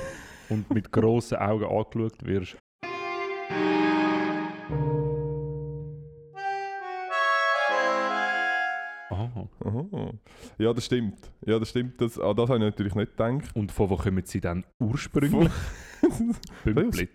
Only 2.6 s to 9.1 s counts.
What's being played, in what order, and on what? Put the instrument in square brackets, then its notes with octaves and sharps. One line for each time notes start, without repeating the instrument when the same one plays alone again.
[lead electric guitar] F4 [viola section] G4
[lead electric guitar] F#3 G#3 [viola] D#4 G#5
[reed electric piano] C2 D3 A#4
[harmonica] G4
F#4
C#5 E5
D5 F5 G#5
G#3 C4 E4
F5 F#5 G#5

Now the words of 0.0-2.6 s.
und mit grossen Augen angeschaut wirst.